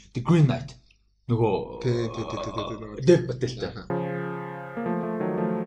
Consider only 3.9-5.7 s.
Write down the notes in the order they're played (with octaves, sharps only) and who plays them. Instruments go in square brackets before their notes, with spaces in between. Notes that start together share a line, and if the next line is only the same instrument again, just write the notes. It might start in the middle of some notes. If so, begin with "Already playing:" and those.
Already playing: [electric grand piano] C#3 F3
A#3
F3 A3
F3 A3
D#3 F#3
F3 A3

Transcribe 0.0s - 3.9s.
The Green Knight нөгөө тий тий тий тий Дэв Батэлтэй.